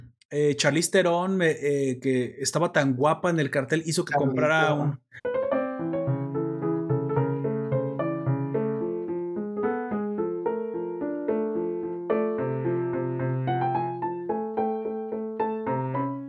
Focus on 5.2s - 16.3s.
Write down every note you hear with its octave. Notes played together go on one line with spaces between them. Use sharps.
B4
C5
C#5
C4 D5
E3
C#5
C#3
E3 A4
E3 G#4
C#3 A4
A4
C#3 A#4
A3
C#3 C5
E3 D5
C#3
A3
F3
F3
G#3
G#4
B3 A4
G#3 G#4
F3 A4
A3 A#4
F3
D4
A3
F3
F3
A3 D5
C3
F3
C3
C3
F3 F#5
G5
F3 G#5
F3 A5
A3 G#5
A3 G5
A3
A3
A3 A5
C3 A#5
C#4 B5